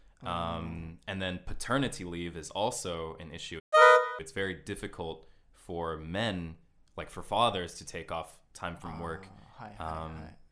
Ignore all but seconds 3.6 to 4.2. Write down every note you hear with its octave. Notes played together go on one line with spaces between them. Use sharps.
A#4 B4 D#5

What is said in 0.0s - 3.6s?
Um, and then paternity leave is also an issue.